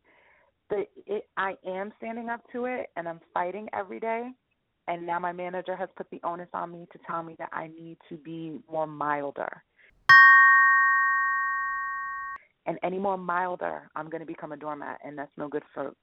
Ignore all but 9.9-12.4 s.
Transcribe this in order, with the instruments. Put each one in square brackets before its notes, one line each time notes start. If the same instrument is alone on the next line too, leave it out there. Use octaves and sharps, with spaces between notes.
[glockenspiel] C#6 G6 A#6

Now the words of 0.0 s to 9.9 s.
The, it, I am standing up to it, and I'm fighting every day. And now my manager has put the onus on me to tell me that I need to be more milder.